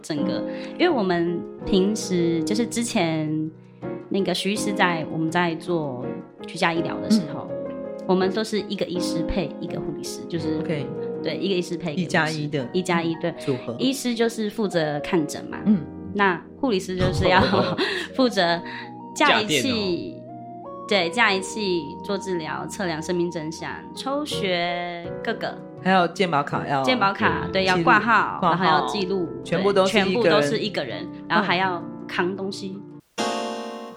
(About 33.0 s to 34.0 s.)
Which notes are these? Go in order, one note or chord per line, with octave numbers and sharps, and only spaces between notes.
A3 A#3 C4 D4 F#4 G#4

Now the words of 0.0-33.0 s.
整个，因为我们平时就是之前那个徐医师在我们在做居家医疗的时候，我们都是一个医师配一个护理师，就是 OK，对，一个医师配一加一的，一加一对组合。医师就是负责看诊嘛，嗯，那护理师就是要负责架仪器。对，架仪器做治疗、测量生命真相、抽血各个，还有健保卡要健保卡，对，要挂号，然后要记录，全部都全部都是一个人，然后还要扛东西。